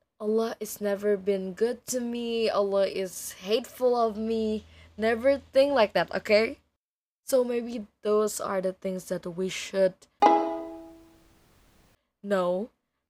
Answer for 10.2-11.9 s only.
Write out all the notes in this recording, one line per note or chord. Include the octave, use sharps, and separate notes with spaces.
E4 G#4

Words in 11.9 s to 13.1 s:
know